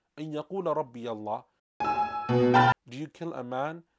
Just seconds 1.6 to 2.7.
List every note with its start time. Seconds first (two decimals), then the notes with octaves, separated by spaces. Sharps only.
1.80 G#5 E6
2.29 B2
2.54 G5 A5 B5 F6 A6